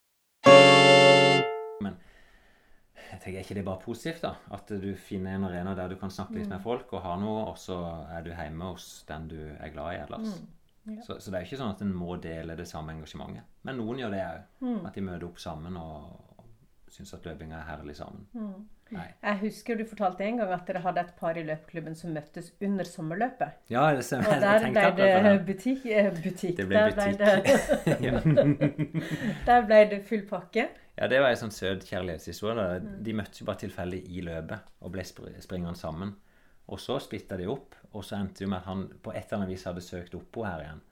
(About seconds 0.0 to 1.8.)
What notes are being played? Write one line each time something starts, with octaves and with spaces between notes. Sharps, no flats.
C#3 F#3 D4 A4 C#5 F5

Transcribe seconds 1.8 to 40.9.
Men jeg tenker, er ikke det bare positivt, da? At du finner en arena der du kan snakke litt Mm. med folk og ha noe, og så er du hjemme hos den du er glad i ellers. Mm. Ja. Så, så det er jo ikke sånn at en må dele det samme engasjementet. Men noen gjør det òg. Mm. At de møter opp sammen og syns at løpinga er herlig sammen. Mm. Nei. Jeg husker du fortalte en gang at dere hadde et par i løpeklubben som møttes under sommerløpet. Ja, det stemmer. Og der ble det det. butikk. eh, butikk. Det ble der ble det, der ble det full pakke. Ja, det var en sånn søt kjærlighetshistorie. De møttes jo bare tilfeldig i løpet og ble spr springende sammen. Og så splitta de opp, og så endte det med at han på et eller annet vis hadde søkt oppå her igjen.